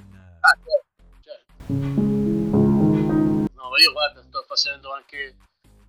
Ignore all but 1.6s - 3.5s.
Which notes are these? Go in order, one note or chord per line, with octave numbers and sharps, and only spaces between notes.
C#3
G#3
E3
C#2
D#3
D#4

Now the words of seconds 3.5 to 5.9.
No, io guarda, sto facendo anche